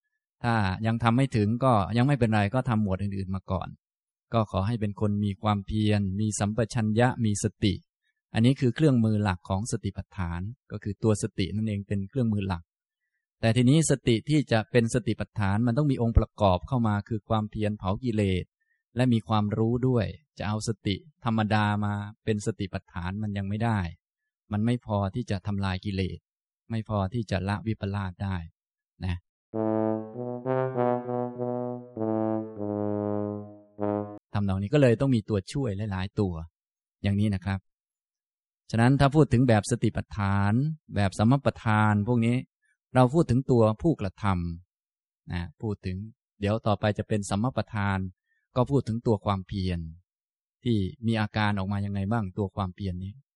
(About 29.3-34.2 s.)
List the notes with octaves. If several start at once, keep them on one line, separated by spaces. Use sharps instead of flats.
A2
B2
C3
B2
B2
B2
A2
G#2
G#2